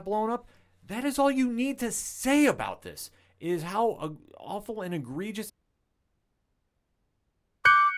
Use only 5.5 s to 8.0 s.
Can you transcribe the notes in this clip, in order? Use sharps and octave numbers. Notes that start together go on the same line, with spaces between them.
D6 F#6 G6 C#7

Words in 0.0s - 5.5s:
blown up that is all you need to say about this is how awful and egregious